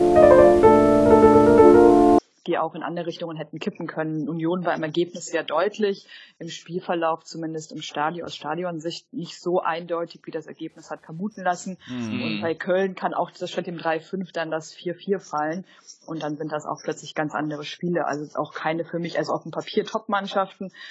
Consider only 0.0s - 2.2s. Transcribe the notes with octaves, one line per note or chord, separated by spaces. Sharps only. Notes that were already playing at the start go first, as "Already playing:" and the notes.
Already playing: F3 A3 D4 F4
D#5
D5
C5
D5
A#2 A3 D4 A4
A#4
A4
A4
A4
A#4
A3 D4 F4 A4
A#4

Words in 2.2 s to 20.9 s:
die auch in andere Richtungen hätten kippen können. Union war im Ergebnis sehr deutlich, im Spielverlauf zumindest im Stadion, aus Stadionsicht nicht so eindeutig, wie das Ergebnis hat vermuten lassen. Mhm. Und bei Köln kann auch das statt dem 3-5 dann das 4-4 fallen. Und dann sind das auch plötzlich ganz andere Spiele. Also auch keine für mich, also auf dem Papier Top-Mannschaften,